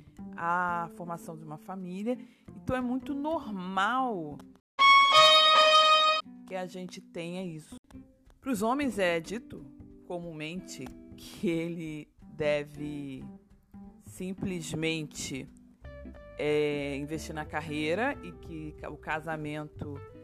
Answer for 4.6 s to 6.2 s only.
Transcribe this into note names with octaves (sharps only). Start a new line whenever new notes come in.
C#6
D#5
D#5